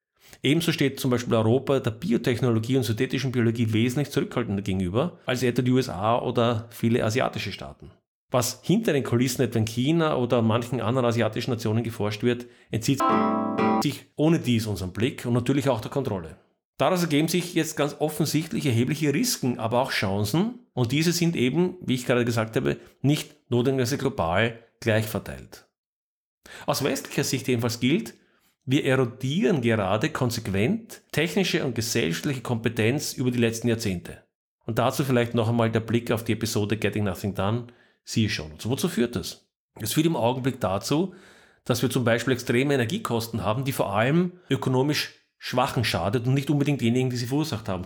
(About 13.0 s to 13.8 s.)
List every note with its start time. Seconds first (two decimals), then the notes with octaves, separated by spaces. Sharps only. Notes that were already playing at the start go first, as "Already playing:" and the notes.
Already playing: C4 D4 E4
13.09 A2 G3
13.58 A2 G3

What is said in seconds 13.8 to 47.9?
sich ohne dies unserem Blick und natürlich auch der Kontrolle. Daraus ergeben sich jetzt ganz offensichtlich erhebliche Risiken, aber auch Chancen und diese sind eben, wie ich gerade gesagt habe, nicht notwendigerweise global gleich verteilt. Aus westlicher Sicht jedenfalls gilt, wir erodieren gerade konsequent technische und gesellschaftliche Kompetenz über die letzten Jahrzehnte. Und dazu vielleicht noch einmal der Blick auf die Episode Getting Nothing Done, siehe schon. Und wozu führt das? Es führt im Augenblick dazu, dass wir zum Beispiel extreme Energiekosten haben, die vor allem ökonomisch Schwachen schadet und nicht unbedingt denjenigen, die sie verursacht haben.